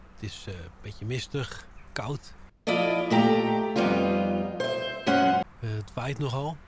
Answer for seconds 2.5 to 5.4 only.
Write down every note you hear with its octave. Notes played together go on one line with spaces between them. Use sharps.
F3 E4 F4 D5 D#5
A#2 A3 G4 A#5
F2 G3 B3 D#4 F4
C5 E5
F#2 G#3 C#4 C5 F#5